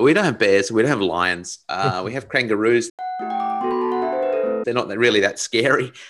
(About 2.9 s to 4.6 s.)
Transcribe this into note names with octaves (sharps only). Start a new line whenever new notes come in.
F#5
A3 E4 G4 F#5
G5
D6
D6
B3 F#4 A4 C6
B5
A5
F#5
D4 G4 E5
C5
B4
A4
A3 C4 E4